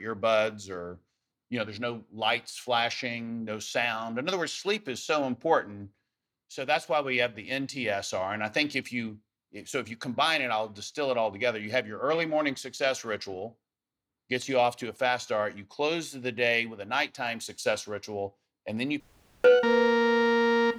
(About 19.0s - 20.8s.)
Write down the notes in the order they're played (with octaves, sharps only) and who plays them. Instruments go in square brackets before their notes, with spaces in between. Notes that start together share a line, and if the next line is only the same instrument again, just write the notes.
[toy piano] B4 [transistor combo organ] F#5
[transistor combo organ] A#3 A#4